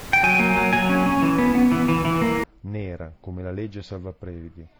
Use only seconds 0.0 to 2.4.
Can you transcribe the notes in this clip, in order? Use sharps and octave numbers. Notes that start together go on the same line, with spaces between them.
G5
F#3 G#5
A#3
F#3
F#3 G#5
C#4
C#4
E3
B3
B3
E3
E3
E3
A#3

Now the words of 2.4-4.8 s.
nera, come la legge salvaprevidi.